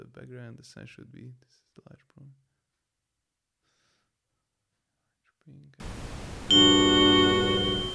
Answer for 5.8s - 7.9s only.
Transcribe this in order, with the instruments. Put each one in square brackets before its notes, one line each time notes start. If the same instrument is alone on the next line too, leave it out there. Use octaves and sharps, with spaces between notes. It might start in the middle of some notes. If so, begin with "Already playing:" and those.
[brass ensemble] A#1 G2 [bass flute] D4 [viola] F#4 [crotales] G7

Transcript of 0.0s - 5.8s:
background. The sun should be, this is the large problem. Pink